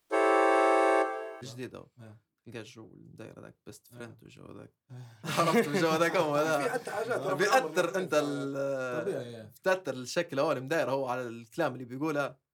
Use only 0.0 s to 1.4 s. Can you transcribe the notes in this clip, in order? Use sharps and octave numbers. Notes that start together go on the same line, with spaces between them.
E4 G4 A4 C5 C#5